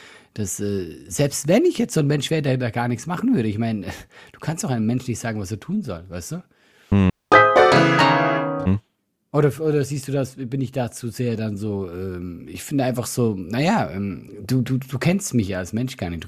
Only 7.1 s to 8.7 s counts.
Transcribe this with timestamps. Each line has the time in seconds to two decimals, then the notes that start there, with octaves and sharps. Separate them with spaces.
7.32 G#4 C5 E5 D#6 G6 B6
7.56 F#4 A4 C5 D5 F#5
7.72 C#3 E3 B3
7.99 D#3 C#4 A#5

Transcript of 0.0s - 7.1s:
das, äh, selbst wenn ich jetzt so ein Mensch wäre, der da gar nichts machen würde, ich meine, du kannst doch einem Menschen nicht sagen, was er tun soll, weißt du?